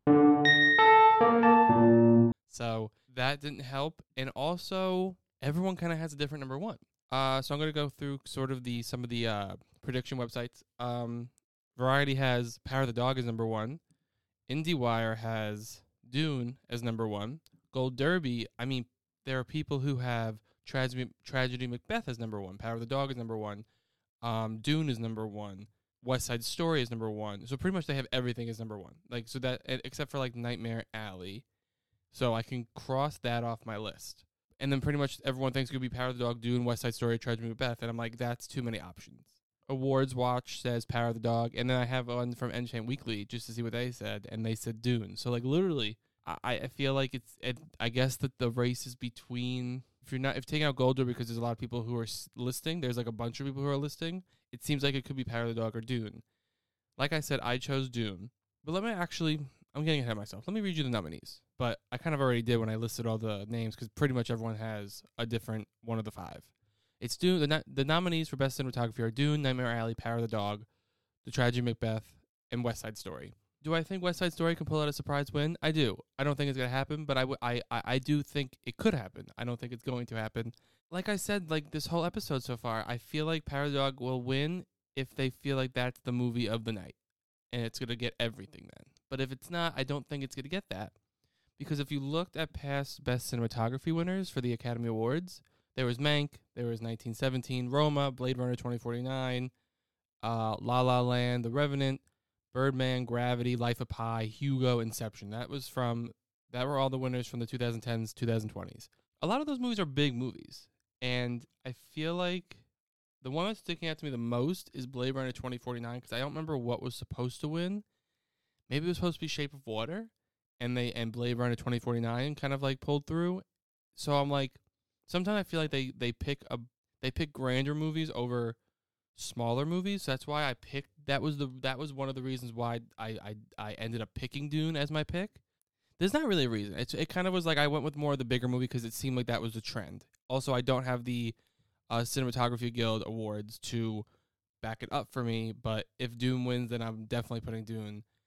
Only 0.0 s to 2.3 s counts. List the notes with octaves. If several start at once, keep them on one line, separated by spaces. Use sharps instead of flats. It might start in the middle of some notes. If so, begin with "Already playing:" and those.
D3
A#6
A4
A#3
A5
A#2